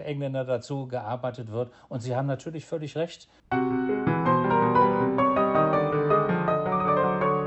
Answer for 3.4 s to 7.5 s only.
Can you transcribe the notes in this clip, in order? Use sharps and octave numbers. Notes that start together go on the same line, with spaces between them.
C3 F#4 F#5
C3
G#3
E3
B2 C5 C6
G3
A#4 A#5
B2
B4 B5
G3
C3
C3 C#5 C#6
G3 D#5 D#6
D#3 D#5 D#6
D3 D5 D6
D3
G#3 D#5 D#6
F3
D3 D#5 D#6
F#3
D6
D#6
D3 D5 D6
C5 C6
F#3
D3 C#5 C#6